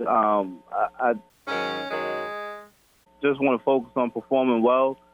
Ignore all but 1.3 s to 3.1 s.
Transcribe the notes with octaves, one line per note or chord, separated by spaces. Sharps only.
G#2 D#3 F#3 C#4
F#2 D#3 F#3 G#3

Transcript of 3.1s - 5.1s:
just want to focus on performing well.